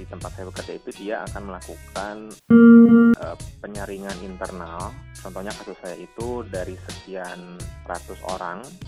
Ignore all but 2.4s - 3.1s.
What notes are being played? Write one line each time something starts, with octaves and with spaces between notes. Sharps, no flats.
A#3
A#3